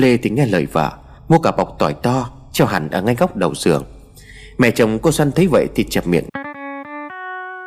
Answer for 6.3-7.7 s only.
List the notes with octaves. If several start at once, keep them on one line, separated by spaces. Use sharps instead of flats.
C#4
D4
C#4
D4
F#4